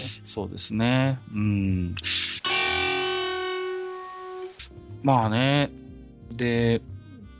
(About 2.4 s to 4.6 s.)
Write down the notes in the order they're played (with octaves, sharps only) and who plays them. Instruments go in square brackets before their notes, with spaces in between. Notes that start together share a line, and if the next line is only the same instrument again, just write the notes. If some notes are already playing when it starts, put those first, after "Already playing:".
[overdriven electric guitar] F#4 G5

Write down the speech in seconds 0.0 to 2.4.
そうですね。うん。